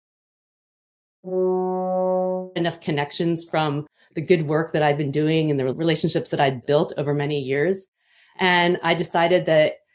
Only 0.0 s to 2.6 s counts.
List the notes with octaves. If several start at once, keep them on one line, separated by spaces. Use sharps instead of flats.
F#3